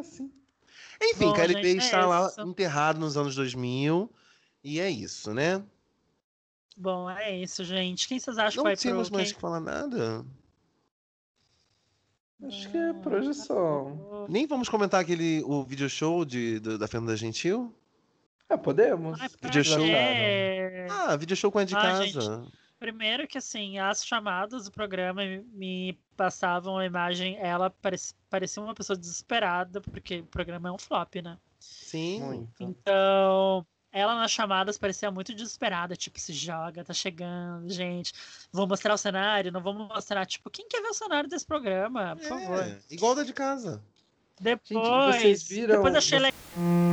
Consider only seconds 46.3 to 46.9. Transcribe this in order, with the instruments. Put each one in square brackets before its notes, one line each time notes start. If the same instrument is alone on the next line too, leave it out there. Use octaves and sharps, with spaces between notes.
[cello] F3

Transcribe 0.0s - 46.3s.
assim? Enfim, Bom, KLB gente, é está lá isso. enterrado nos anos 2000. E é isso, né? bom, é isso, gente. Quem vocês acham que Não vai temos pro. mais Quem... que falar nada. Acho que é por hoje só. Nem vamos comentar aquele o video show de, do- da Fernanda Gentil. Ah, podemos? Que Video show. acharam? Ah, video show com a de Ah, casa. Primeiro que assim, as chamadas do programa me- passavam a imagem, ela parec- parecia uma pessoa desesperada, porque o programa é um flop, né? Sim. Muito. Então, ela nas chamadas parecia muito desesperada, tipo, se joga, tá chegando, gente. Vou mostrar o cenário, não vamos mostrar, tipo, quem quer ver o cenário desse programa, por favor. É, igual da de casa. Depois, vocês viram- depois achei vocês